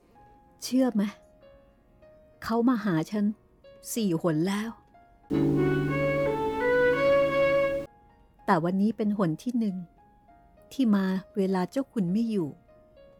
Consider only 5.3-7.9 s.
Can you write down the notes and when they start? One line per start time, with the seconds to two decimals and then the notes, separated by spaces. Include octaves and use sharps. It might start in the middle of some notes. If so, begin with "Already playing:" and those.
Already playing: D2 D3 G3 C#4 E4
5.56 F#4
5.91 C#5
6.25 A4
6.60 B4
6.95 C#5
7.30 C#5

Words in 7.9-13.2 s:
แต่วันนี้เป็นหนที่หนึ่งที่มาเวลาเจ้าคุณไม่อยู่